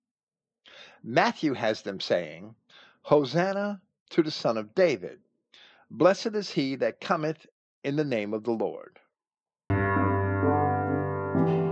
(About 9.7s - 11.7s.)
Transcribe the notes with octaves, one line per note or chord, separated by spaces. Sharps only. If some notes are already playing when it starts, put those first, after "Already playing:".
Already playing: G2
G2
D3
D3
E3 G4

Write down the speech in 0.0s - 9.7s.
Matthew has them saying, Hosanna to the Son of David. Blessed is he that cometh in the name of the Lord.